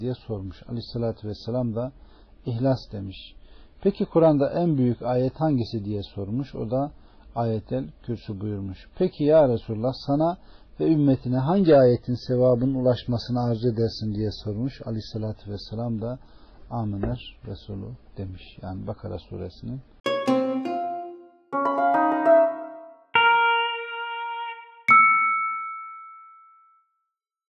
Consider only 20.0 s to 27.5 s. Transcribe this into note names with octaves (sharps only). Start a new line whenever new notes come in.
C#5
C4
F4
C#4
B5
F5
D#4
A#5
E5
A#4
E6 C#7